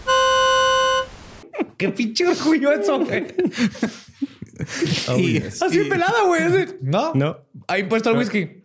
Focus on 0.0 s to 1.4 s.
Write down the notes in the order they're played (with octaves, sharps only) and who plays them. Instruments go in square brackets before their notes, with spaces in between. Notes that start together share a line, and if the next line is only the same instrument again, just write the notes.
[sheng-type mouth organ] C5 F#6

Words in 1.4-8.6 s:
qué pinche orgullo eso, güey. Oh, Y- yes. Así y- pelada, güey. No, No. ¿Ha impuesto al whisky?